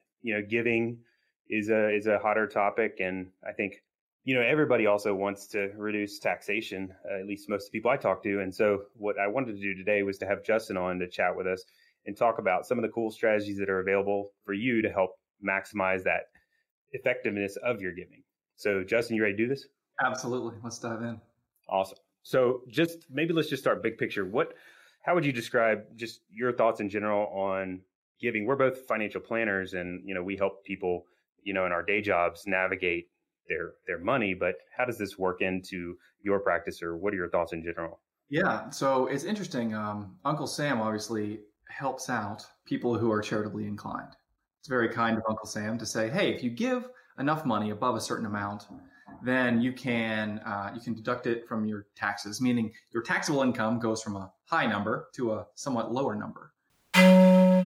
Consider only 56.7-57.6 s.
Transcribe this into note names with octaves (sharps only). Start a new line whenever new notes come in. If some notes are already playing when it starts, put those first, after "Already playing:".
F#3